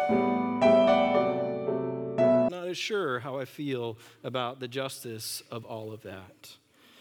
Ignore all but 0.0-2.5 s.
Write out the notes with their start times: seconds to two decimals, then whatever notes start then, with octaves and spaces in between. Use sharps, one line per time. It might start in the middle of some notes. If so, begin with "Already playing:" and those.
Already playing: D5 F#5
0.09 A2 G3 B3
0.61 A2 G3 B3 E5 G5
0.87 D5 F#5
1.14 C3 F#3 A3 D5
1.67 C3 F#3 A3
2.18 B2 F#3 B3 E5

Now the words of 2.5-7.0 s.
not as sure how I feel about the justice of all of that.